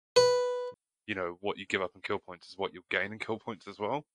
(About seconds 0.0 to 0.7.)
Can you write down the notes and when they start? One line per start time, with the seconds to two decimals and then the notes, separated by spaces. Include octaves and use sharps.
0.16 B4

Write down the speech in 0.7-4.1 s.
you know, what you give up in kill points is what you'll gain in kill points as well.